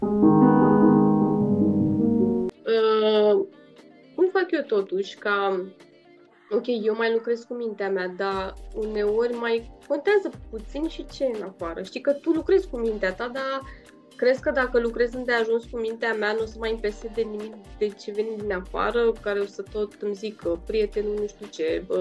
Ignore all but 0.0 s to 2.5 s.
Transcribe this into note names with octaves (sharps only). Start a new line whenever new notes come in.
G#3
D#3
B3
G#3
D#3
B3
G#3
G2
D#3
G#2
A#3
F#3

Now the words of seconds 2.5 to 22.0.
Uh, cum fac eu totuși ca ok, eu mai lucrez cu mintea mea, dar uneori mai contează puțin și ce în afară. Știi că tu lucrezi cu mintea ta, dar Crezi că dacă lucrez ajuns cu mintea mea, nu o să mai împese de nimic de ce vine din afară, care o să tot îmi zică prietenul nu știu ce,